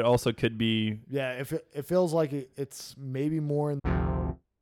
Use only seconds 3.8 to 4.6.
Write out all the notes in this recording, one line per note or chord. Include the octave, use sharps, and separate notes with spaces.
G#1 D2 C3 F3